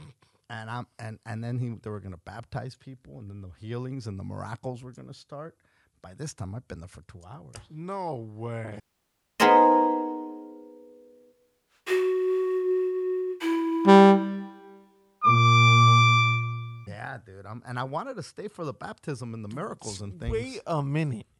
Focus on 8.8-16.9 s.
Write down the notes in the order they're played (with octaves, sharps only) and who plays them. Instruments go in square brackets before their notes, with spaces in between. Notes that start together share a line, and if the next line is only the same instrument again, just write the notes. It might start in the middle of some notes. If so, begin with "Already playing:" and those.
[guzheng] B3 D#4 G#4 A#4 C5 D#5
[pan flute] F#4
E4
[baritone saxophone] G3
[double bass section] A#2 [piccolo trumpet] D6